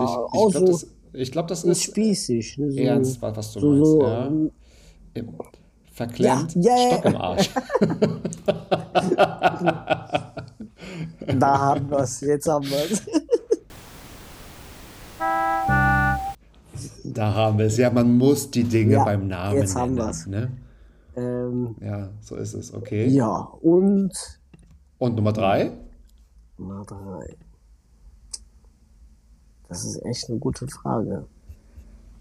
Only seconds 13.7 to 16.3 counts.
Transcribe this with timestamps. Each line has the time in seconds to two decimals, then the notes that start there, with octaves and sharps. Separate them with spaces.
15.21 E4 G5
15.69 C2 D4